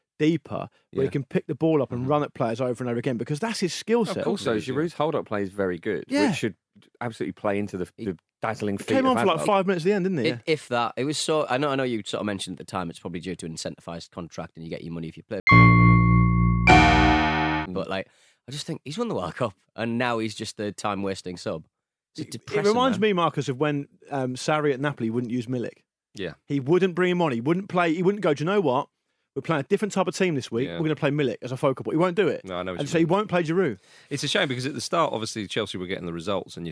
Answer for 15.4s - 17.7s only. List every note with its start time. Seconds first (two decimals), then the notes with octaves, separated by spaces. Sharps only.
15.47 A#1 C#6 C7
16.67 D#2 F#5 D7